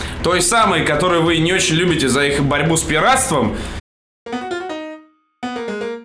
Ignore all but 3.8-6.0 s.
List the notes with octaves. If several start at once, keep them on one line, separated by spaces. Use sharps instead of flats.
A#3
B3
F#4
F4
F#4
D#4
B3
A#3
G#3
A#3